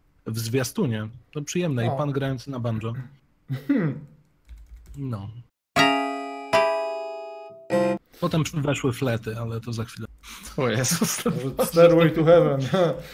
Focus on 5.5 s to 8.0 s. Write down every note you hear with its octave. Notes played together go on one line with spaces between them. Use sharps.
C#4 G#4 E5 F5 G5 A#5 D#6 B6
E4 G4 G#4 E5
C2 F3 C5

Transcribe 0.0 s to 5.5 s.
w zwiastunie. To przyjemne o. i pan grający na banjo. Hmm. No.